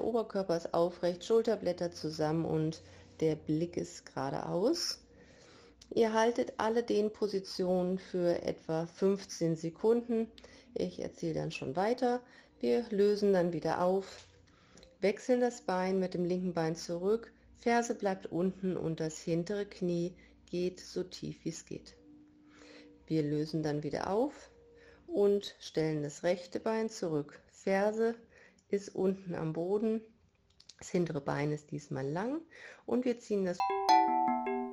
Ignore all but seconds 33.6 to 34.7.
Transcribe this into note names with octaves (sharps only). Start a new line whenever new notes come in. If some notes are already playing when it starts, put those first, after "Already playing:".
Already playing: G5 B5
G4
E4 F#5 A5
B3
B3
G4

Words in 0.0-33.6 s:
Oberkörper ist aufrecht, Schulterblätter zusammen und der Blick ist geradeaus. Ihr haltet alle den Positionen für etwa 15 Sekunden. Ich erzähle dann schon weiter. Wir lösen dann wieder auf, wechseln das Bein mit dem linken Bein zurück, Ferse bleibt unten und das hintere Knie geht so tief wie es geht. Wir lösen dann wieder auf und stellen das rechte Bein zurück. Ferse ist unten am Boden, das hintere Bein ist diesmal lang und wir ziehen das